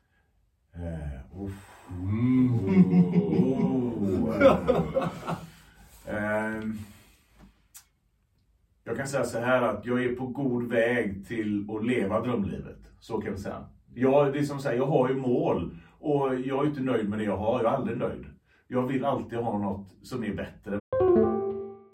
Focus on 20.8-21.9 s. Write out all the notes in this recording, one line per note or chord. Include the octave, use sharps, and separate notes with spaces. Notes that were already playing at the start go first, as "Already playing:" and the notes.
C5
F#4
F4
A3
G4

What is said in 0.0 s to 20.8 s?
Eh, uff. Mm. Oh, eh, jag kan säga så här att jag är på god väg till att leva drömlivet. Så kan vi säga. Jag, det är som säger, jag har ju mål och jag är inte nöjd med det jag har. Jag är aldrig nöjd. Jag vill alltid ha något som är bättre.